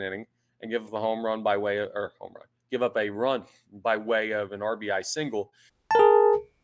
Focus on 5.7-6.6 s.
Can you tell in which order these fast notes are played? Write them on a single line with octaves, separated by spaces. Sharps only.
A5 A#4 G#4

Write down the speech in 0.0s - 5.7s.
inning and give up a home run by way of, or home run, give up a run by way of an RBI single.